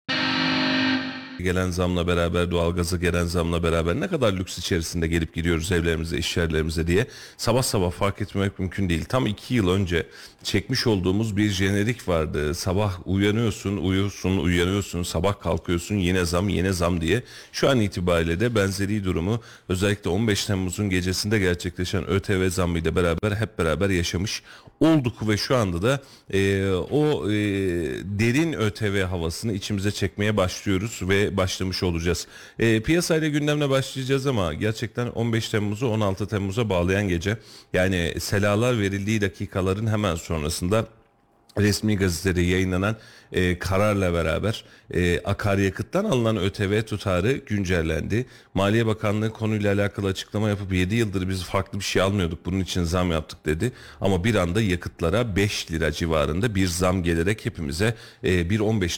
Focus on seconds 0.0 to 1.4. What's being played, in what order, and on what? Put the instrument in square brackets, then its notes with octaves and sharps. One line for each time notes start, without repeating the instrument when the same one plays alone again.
[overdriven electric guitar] C4 D#4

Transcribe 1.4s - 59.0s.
gelen zamla beraber, doğalgaza gelen zamla beraber ne kadar lüks içerisinde gelip gidiyoruz evlerimize, iş yerlerimize diye sabah sabah fark etmemek mümkün değil. Tam iki yıl önce çekmiş olduğumuz bir jenerik vardı. Sabah uyanıyorsun, uyuyorsun, uyanıyorsun, sabah kalkıyorsun yine zam, yine zam diye. Şu an itibariyle de benzeri durumu özellikle 15 Temmuz'un gecesinde gerçekleşen ÖTV zammıyla beraber hep beraber yaşamış olduk ve şu anda da e, o e, derin ÖTV havasını içimize çekmeye başlıyoruz ve başlamış olacağız. E, piyasayla gündemle başlayacağız ama gerçekten 15 Temmuz'u 16 Temmuz'a bağlayan gece yani selalar verildiği dakikaların hemen sonrasında resmi gazetede yayınlanan e, kararla beraber e, akaryakıttan alınan ÖTV tutarı güncellendi. Maliye Bakanlığı konuyla alakalı açıklama yapıp 7 yıldır biz farklı bir şey almıyorduk bunun için zam yaptık dedi. Ama bir anda yakıtlara 5 lira civarında bir zam gelerek hepimize e, bir 15